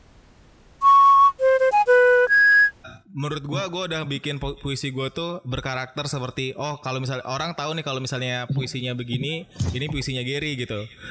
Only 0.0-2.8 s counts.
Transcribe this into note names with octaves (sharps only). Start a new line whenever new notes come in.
C#6
C5
C5
G#5
B4
G#6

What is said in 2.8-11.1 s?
menurut gua gua udah bikin pu- puisi gua tuh berkarakter seperti oh kalau misalnya orang tahu nih kalau misalnya puisinya begini, ini puisinya Gary gitu.